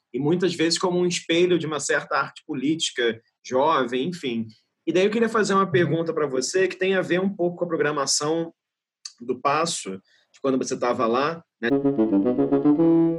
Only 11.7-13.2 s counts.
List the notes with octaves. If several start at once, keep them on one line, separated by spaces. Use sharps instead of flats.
C#3
C#3
A2
G2
B2
C#3
C#3
D3
E3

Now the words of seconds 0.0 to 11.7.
e muitas vezes como um espelho de uma certa arte política jovem, enfim. E daí eu queria fazer uma pergunta para você que tem a ver um pouco com a programação do Passo, de quando você estava lá, né?